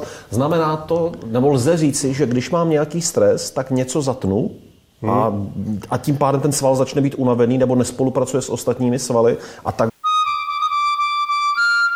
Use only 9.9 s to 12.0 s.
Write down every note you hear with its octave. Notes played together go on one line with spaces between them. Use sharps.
D#6
D6
D6
D#6
D6
D6
D6
F6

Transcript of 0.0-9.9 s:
Ano. Znamená to, nebo lze říci, že když mám nějaký stres, tak něco zatnu, Hmm. A, a tím pádem ten sval začne být unavený nebo nespolupracuje s ostatními svaly a tak